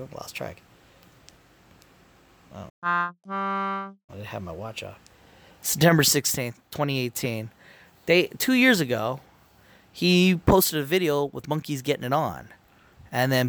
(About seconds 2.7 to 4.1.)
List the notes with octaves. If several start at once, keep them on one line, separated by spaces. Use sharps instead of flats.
F3
G3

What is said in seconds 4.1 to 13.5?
I didn't have my watch off. September sixteenth, twenty eighteen. They two years ago, he posted a video with monkeys getting it on, and then